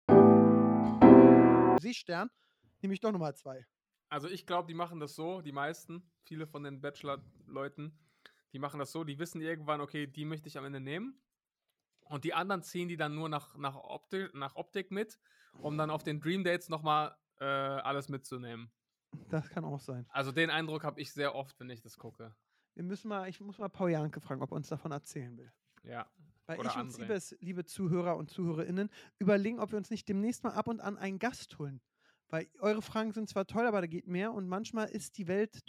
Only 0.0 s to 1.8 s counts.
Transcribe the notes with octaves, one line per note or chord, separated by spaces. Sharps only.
A2 E3 B3 D4 G4
E2 B2 G3 C4 E4